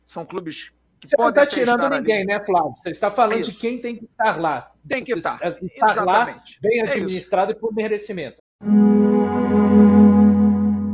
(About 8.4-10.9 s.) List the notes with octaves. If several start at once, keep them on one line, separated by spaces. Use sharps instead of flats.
F#2 G#3 B3